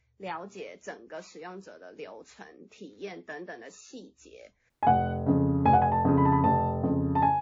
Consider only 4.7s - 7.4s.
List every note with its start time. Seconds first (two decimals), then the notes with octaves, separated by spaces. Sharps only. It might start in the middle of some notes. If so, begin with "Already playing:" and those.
4.83 G#5
4.87 F1 F#5
5.26 F2 C#3
5.65 F1 G#5
5.73 F#5
5.82 G#5
5.92 A5
6.05 F2 C#3
6.17 B5
6.25 A5
6.32 B5
6.44 F1 A5
6.83 F2 C#3
7.15 A5
7.22 G#5